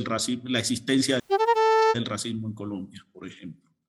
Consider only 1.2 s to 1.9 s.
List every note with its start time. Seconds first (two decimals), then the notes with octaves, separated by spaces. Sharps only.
1.30 G4
1.38 A4
1.46 A#4
1.55 A4